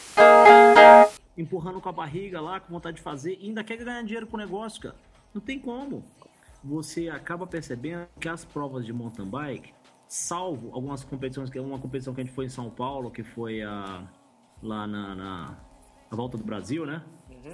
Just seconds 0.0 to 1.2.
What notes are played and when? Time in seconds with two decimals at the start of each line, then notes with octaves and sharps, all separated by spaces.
0.17 A#3 D#4 G#4
0.45 A#3 D#4 G#4
0.76 A#3 D#4 G#4